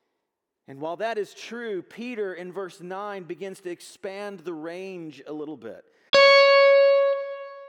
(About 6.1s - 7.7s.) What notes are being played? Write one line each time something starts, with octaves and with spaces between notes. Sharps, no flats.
C#5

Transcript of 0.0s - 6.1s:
And while that is true, Peter in verse 9 begins to expand the range a little bit.